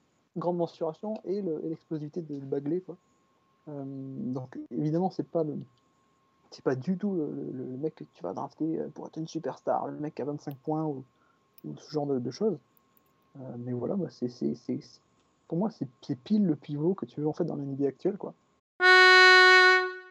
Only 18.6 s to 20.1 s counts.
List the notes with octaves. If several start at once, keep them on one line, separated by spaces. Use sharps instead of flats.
F#4